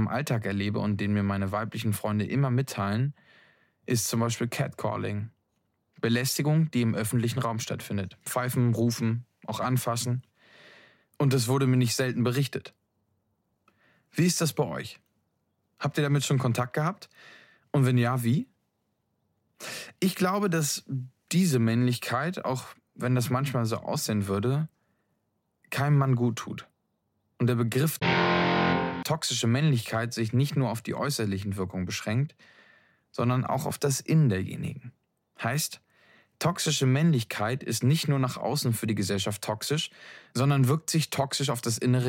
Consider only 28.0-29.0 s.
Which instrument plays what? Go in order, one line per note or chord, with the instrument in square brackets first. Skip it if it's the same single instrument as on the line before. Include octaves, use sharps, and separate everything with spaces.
[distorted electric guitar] F2 C3